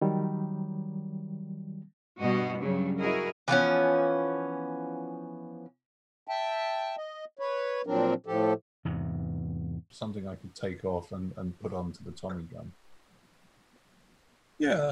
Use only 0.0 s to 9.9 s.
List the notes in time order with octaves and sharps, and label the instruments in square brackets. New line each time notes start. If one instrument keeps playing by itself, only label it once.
[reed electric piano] D#3 F#3 G3
[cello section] G2 B2 F#4 D#5
G2 C#3 F#3 G3
E4 F#4 G#4 A#4 D#5
[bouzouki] E3 F3 B3 C#4
[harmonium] E5 G5 A5
D#5
B4 C#5
A#2 F3 F#3 C4 D4 A#4
A2 F3 G4 A4
[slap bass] E2 G#2 C3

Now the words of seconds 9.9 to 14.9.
something I could take off and, and put onto the Tommy gun. Yeah,